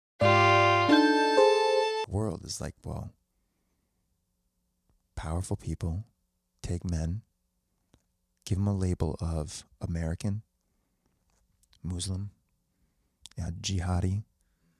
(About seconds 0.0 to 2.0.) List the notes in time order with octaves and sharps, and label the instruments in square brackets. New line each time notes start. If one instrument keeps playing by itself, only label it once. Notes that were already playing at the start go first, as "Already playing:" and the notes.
[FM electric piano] G#2 D5 [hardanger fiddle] F4 G4
[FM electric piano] D4 D#4 G6 [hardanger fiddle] A4 A5
[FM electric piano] G#4 C5